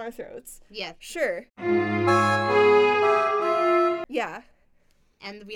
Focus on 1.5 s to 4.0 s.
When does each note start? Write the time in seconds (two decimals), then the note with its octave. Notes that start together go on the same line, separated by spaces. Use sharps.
1.62 G#2 F4
2.07 C#5 G#5 E6
2.48 B3 G#4
3.02 G4 E5
3.41 F4 E5